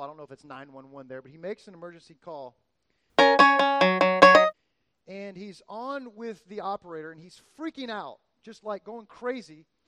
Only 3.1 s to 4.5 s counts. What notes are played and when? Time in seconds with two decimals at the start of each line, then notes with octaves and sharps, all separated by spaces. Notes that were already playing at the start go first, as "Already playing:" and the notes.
3.19 C#4 A#4
3.39 C#4 C#5
3.59 C#4
3.81 F#3
4.01 F#3
4.22 F#3 C#5
4.35 D#5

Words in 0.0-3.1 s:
I don't know if it's 911 there, but he makes an emergency call,